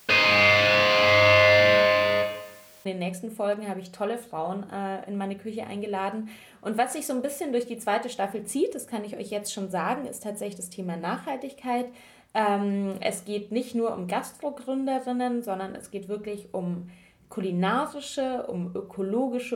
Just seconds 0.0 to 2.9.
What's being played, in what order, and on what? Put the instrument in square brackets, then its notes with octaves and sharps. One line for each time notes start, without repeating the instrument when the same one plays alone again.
[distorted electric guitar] C5 D#5